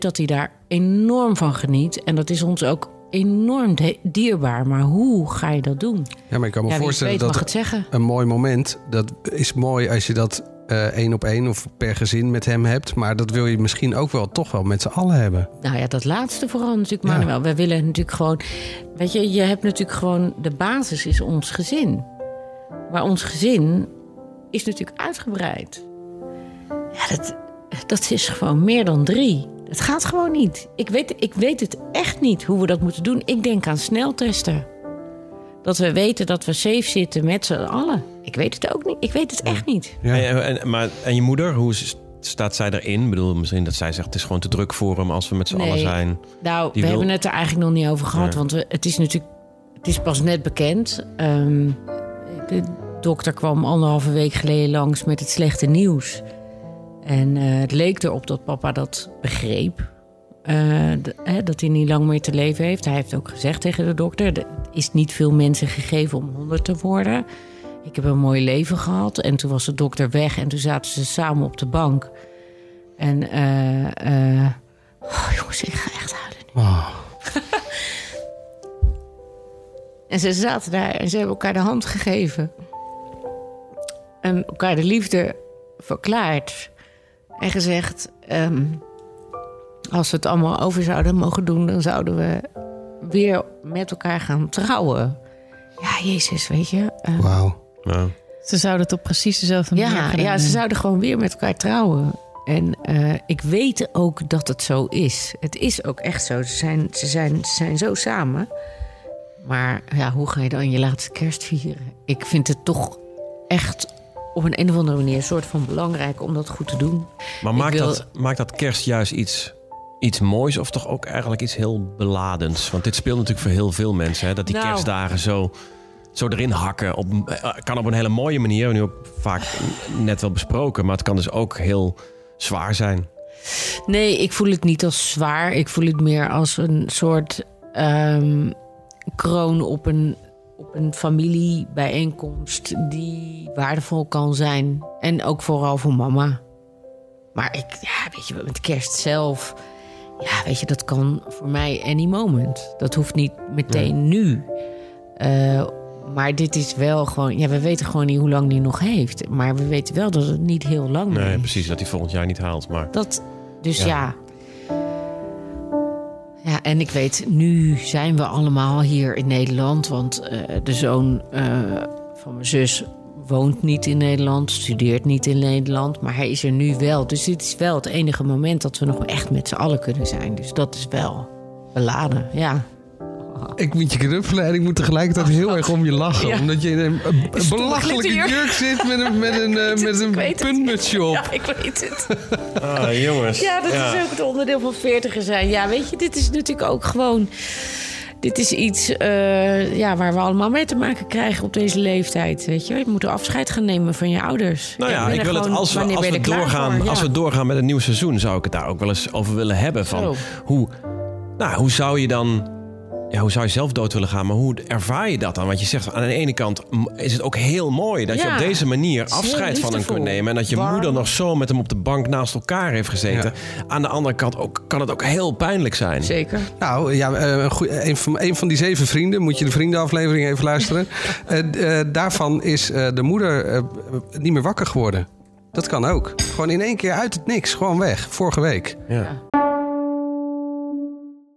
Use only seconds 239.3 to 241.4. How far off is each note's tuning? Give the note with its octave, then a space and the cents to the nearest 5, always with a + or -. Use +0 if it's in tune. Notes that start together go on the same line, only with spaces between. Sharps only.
D4 -35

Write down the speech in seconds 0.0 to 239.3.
dat hij daar enorm van geniet. En dat is ons ook enorm dierbaar. Maar hoe ga je dat doen? Ja, maar ik kan me Ja, voorstellen weet dat een mooi moment, dat is mooi als je dat eh, één op één of per gezin met hem hebt. Maar dat wil je misschien ook wel toch wel met z'n allen hebben. Nou ja, dat laatste vooral natuurlijk, Ja. Manuel. We willen natuurlijk gewoon... Weet je, je hebt natuurlijk gewoon... De basis is ons gezin. Maar ons gezin is natuurlijk uitgebreid. Ja, dat, dat is gewoon meer dan drie. Het gaat gewoon niet. Ik weet, ik weet het echt niet hoe we dat moeten doen. Ik denk aan sneltesten. Dat we weten dat we safe zitten met z'n allen. Ik weet het ook niet. Ik weet het echt niet. Ja. En, en, maar, en je moeder, hoe is- staat zij erin? Ik bedoel, misschien dat zij zegt... het is gewoon te druk voor hem als we met z'n Nee. allen zijn. Nou, Die we wil- hebben het er eigenlijk nog niet over gehad. Ja. Want we, het is natuurlijk het is pas net bekend. Ehm, de dokter kwam anderhalve week geleden langs met het slechte nieuws. En eh, het leek erop dat papa dat begreep. Eh, hè, dat hij niet lang meer te leven heeft. Hij heeft ook gezegd tegen de dokter... er is niet veel mensen gegeven om 100 te worden. Ik heb een mooi leven gehad. En toen was de dokter weg en toen zaten ze samen op de bank. En eh, eh, oh, jongens, ik ga echt huilen nu. Oh. En ze zaten daar en ze hebben elkaar de hand gegeven. En elkaar de liefde verklaard. En gezegd: ehm, als we het allemaal over zouden mogen doen, dan zouden we weer met elkaar gaan trouwen. Ja, Jezus, weet je. eh, Wauw. Ja. Ze zouden het op precies dezelfde manier ja, ja, ze zouden gewoon weer met elkaar trouwen. En eh, ik weet ook dat het zo is. Het is ook echt zo. Ze zijn, ze zijn, ze zijn zo samen. Maar ja, hoe ga je dan je laatste kerst vieren? Ik vind het toch echt op een, een of andere manier een soort van belangrijk om dat goed te doen. Maar maakt, wil- dat, maakt dat kerst juist iets, iets moois of toch ook eigenlijk iets heel beladends? Want dit speelt natuurlijk voor heel veel mensen. Hè? Dat die Nou. kerstdagen zo, zo erin hakken. Op, eh, kan op een hele mooie manier. Nu ook vaak net wel besproken. Maar het kan dus ook heel zwaar zijn. Nee, ik voel het niet als zwaar. Ik voel het meer als een soort ehm, kroon op een, op een familiebijeenkomst die waardevol kan zijn. En ook vooral voor mama. Maar ik, ja, weet je, met kerst zelf. Ja, weet je, dat kan voor mij any moment. Dat hoeft niet meteen nu. Eh, maar dit is wel gewoon. Ja, we weten gewoon niet hoe lang die nog heeft. Maar we weten wel dat het niet heel lang meer Nee, is. precies. Dat hij volgend jaar niet haalt. Maar Dat, dus Ja. ja. Ja. en ik weet, nu zijn we allemaal hier in Nederland. Want eh, de zoon eh, van mijn zus woont niet in Nederland, studeert niet in Nederland. Maar hij is er nu wel. Dus dit is wel het enige moment dat we nog echt met z'n allen kunnen zijn. Dus dat is wel beladen, ja. Ik moet je knuffelen en ik moet tegelijkertijd heel erg om je lachen. Ja. Omdat je in een, belachelijke jurk zit met een, met een, eh, met een puntmutsje op. Ja, ik weet het. ah, jongens. Ja, dat is ook het onderdeel van veertiger zijn. Ja, weet je, dit is natuurlijk ook gewoon... Dit is iets eh, ja, waar we allemaal mee te maken krijgen op deze leeftijd. Weet je, je moet afscheid gaan nemen van je ouders. Nou ja, ik wil het als we, als we, doorgaan, voor? als we doorgaan met een nieuw seizoen, zou ik het daar ook wel eens over willen hebben. Van Zo. hoe, nou, hoe zou je dan ja, hoe zou je zelf dood willen gaan? Maar hoe ervaar je dat dan? Want je zegt aan de ene kant is het ook heel mooi dat je op deze manier afscheid van hem kunt nemen. En dat je Warm. moeder nog zo met hem op de bank naast elkaar heeft gezeten. Aan de andere kant ook, kan het ook heel pijnlijk zijn. Zeker. Nou, ja, eh, een, goeie- een, van, een van die zeven vrienden, moet je de vriendenaflevering even luisteren. Eh, eh, daarvan is eh, de moeder eh, niet meer wakker geworden. Dat kan ook. Gewoon in één keer uit het niks, gewoon weg. Vorige week. Ja.